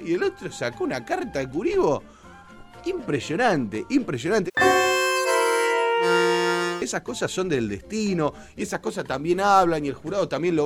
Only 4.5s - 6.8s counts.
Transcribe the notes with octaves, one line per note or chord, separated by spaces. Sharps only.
F#4 C5 A6
E4 A#4 C5
F3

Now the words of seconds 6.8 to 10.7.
Esas cosas son del destino y esas cosas también hablan y el jurado también lo